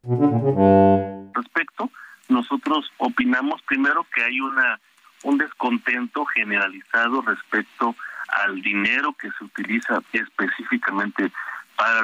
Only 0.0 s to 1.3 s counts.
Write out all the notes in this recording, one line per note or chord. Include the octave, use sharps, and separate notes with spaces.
B2
D3
A#2
C#3
G2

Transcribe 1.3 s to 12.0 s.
respecto? Nosotros opinamos primero que hay una un descontento generalizado respecto al dinero que se utiliza específicamente para